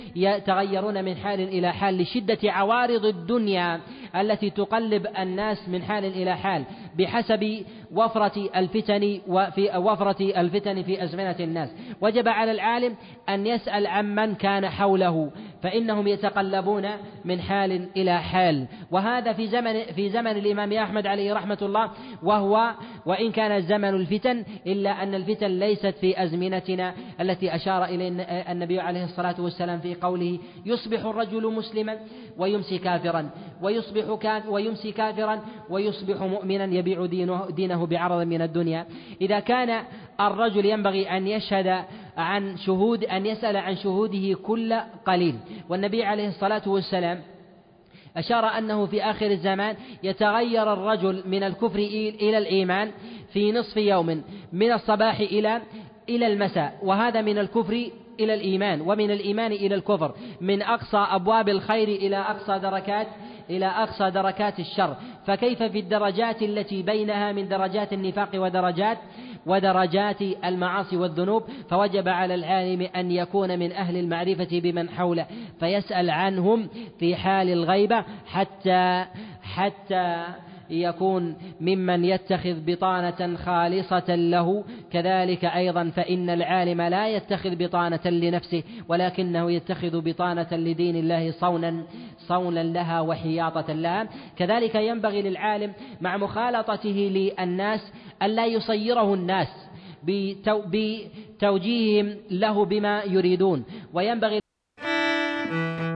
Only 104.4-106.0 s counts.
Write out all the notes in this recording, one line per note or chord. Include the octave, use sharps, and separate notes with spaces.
D4 E4
E3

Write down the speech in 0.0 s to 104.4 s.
يتغيرون من حال إلى حال لشدة عوارض الدنيا. التي تقلب الناس من حال إلى حال بحسب وفرة الفتن وفي وفرة الفتن في أزمنة الناس. وجب على العالم أن يسأل عمن كان حوله فإنهم يتقلبون من حال إلى حال. وهذا في زمن في زمن الإمام أحمد عليه رحمة الله وهو وإن كان زمن الفتن إلا أن الفتن ليست في أزمنتنا التي أشار إليه النبي عليه الصلاة والسلام في قوله يصبح الرجل مسلما ويمسي كافرا ويصبح ويمسي كافرا ويصبح مؤمنا يبيع دينه, دينه بعرض من الدنيا. إذا كان الرجل ينبغي أن يشهد عن شهود أن يسأل عن شهوده كل قليل. والنبي عليه الصلاة والسلام أشار أنه في آخر الزمان يتغير الرجل من الكفر إلى الإيمان في نصف يوم من الصباح إلى إلى المساء وهذا من الكفر إلى الإيمان ومن الإيمان إلى الكفر من أقصى أبواب الخير إلى أقصى دركات إلى أقصى دركات الشر. فكيف في الدرجات التي بينها من درجات النفاق ودرجات؟ ودرجات المعاصي والذنوب فوجب على العالم أن يكون من أهل المعرفة بمن حوله. فيسأل عنهم في حال الغيبة حتى حتى يكون ممن يتخذ بطانة خالصة له. كذلك أيضا فإن العالم لا يتخذ بطانة لنفسه ولكنه يتخذ بطانة لدين الله صونا صونا لها وحياطة لها. كذلك ينبغي للعالم مع مخالطته للناس ألا يصيره الناس بتوجيههم له بما يريدون. وينبغي